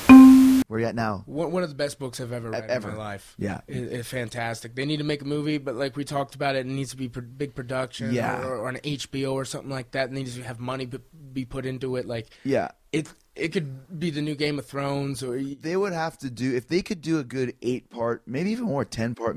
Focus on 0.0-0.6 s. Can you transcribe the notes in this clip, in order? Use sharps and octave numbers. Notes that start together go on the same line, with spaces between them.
C4